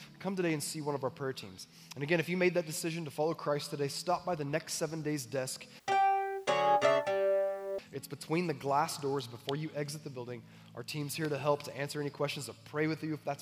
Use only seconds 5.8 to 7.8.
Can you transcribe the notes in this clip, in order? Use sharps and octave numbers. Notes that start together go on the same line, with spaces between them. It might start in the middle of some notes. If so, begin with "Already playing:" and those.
G4 G5
D3 F#3 C#4 G#4
C#3 D4 E5
G3